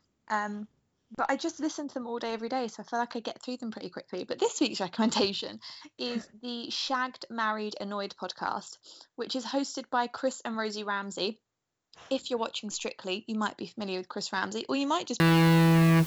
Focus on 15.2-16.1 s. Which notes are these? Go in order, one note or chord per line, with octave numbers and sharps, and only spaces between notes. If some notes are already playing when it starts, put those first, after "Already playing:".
Already playing: E3